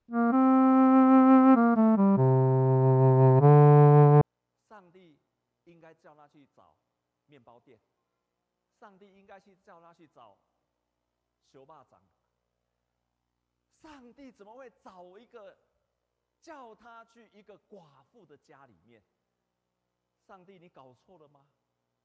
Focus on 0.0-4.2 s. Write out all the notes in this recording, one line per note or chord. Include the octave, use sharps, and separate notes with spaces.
A#3
C4
A#3
A3
G3
C3
D3